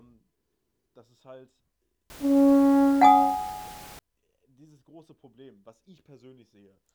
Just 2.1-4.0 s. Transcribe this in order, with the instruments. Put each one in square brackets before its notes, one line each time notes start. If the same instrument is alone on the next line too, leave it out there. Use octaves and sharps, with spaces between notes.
[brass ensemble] C#4
[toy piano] F#5 G#5 D#6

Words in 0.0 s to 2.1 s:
ähm, das ist halt